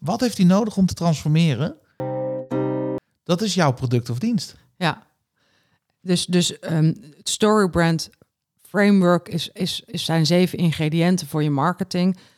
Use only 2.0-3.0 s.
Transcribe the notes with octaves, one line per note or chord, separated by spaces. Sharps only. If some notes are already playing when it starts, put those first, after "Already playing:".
Already playing: C3 G3 C4 D#4
C3 G3 C4 D#4